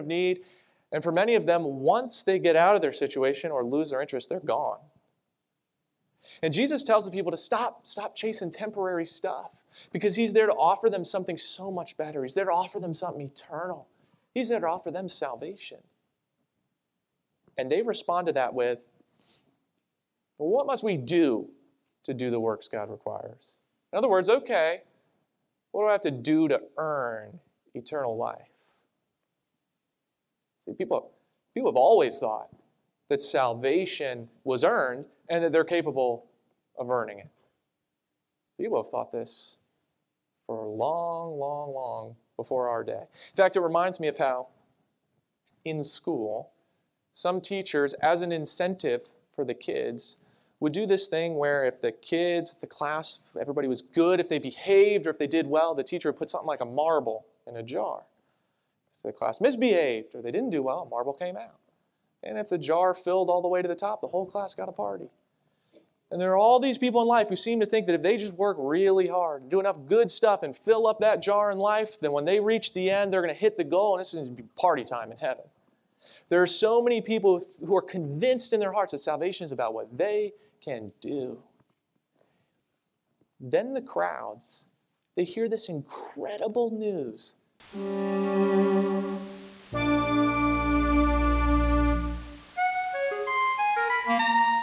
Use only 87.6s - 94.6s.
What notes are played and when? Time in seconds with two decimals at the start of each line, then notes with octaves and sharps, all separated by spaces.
87.77 G3 C#4
89.72 A#1 D4 D6
92.58 F#5
92.94 C#5
93.11 G#4
93.27 C6
93.59 G#5
93.76 A#4
93.90 B5
94.07 A#3
94.19 A#5